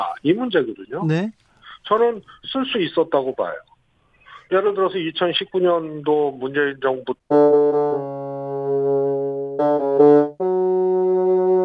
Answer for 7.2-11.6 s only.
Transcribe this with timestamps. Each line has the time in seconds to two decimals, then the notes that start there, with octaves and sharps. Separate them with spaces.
7.31 D3
7.51 D3
7.72 D3
7.92 C#3
9.58 D3
9.78 C#3
9.99 D3
10.40 F#3